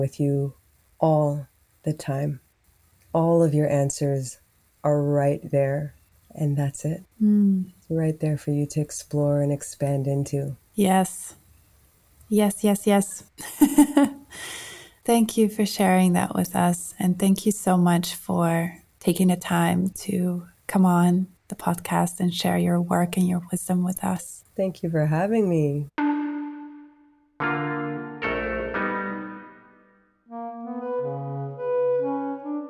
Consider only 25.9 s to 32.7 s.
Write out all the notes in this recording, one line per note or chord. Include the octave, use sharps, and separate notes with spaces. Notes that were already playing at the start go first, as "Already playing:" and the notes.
D4
D3 A#3 F4
A#1 A3 A4 A#4
G3 B3 D#4
A#3
B3
B4
C#3
B4
C#4
D4